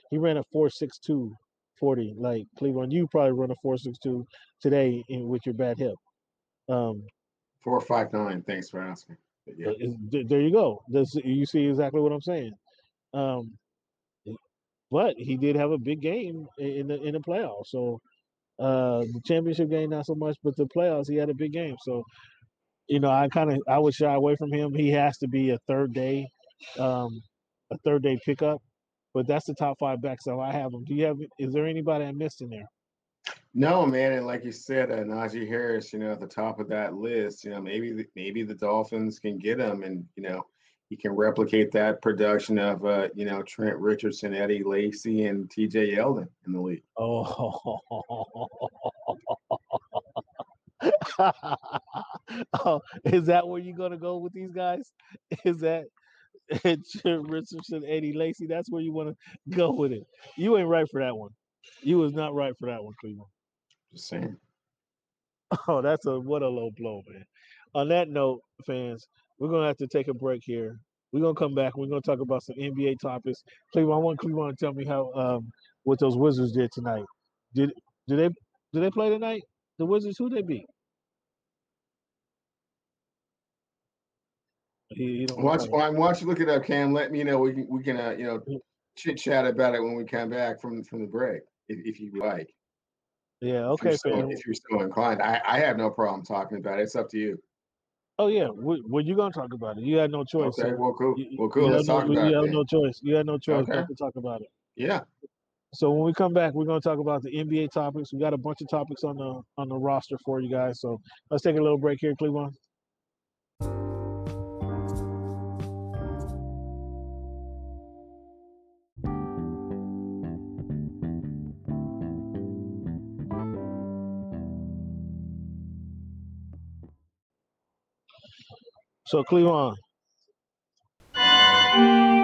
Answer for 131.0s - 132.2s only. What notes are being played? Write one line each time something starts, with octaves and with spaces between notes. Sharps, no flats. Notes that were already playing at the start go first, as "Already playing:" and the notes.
B4 F#5 C6 F#6 A6
A#3 G4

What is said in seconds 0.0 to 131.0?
He ran a four six two 40 like Cleveland. You probably run a four six two today in, with your bad hip. Um, Four five nine. Thanks for asking. But yeah. uh, there you go. That's, you see exactly what I'm saying. Um, but he did have a big game in the in the playoffs. So uh, the championship game not so much, but the playoffs he had a big game. So you know I kind of I would shy away from him. He has to be a third day, um, a third day pickup. But that's the top five backs. So I have them. Do you have? Is there anybody I missed in there? No, man, and like you said, uh, Najee Harris, you know, at the top of that list, you know, maybe the, maybe the Dolphins can get him, and you know, he can replicate that production of, uh, you know, Trent Richardson, Eddie Lacy, and T.J. Yeldon in the league. Oh. oh, is that where you're gonna go with these guys? Is that Trent Richardson, Eddie Lacy? That's where you want to go with it. You ain't right for that one. You was not right for that one, Cleveland. Just saying. Oh, that's a what a low blow, man. On that note, fans, we're gonna have to take a break here. We're gonna come back. We're gonna talk about some NBA topics. Cleveland, I want Cleveland to tell me how um what those Wizards did tonight. Did did they did they play tonight? The Wizards, who they beat? He, he Watch, why don't look it up, Cam? Let me know. We can, we can, uh, you know, chit chat about it when we come back from from the break, if, if you like. Yeah, If you're okay, so- if you're so inclined, I, I have no problem talking about it. It's up to you. Oh yeah, what, what you gonna talk about it? You had no choice. Okay, so well, cool. you- Well, cool. You Let's no, talk about it. you it. had then. no choice. You had no choice Okay. to talk about it. Yeah. So when we come back, we're going to talk about the NBA topics. We got a bunch of topics on the on the roster for you guys. So let's take a little break here, Cleveland. So Cleveland,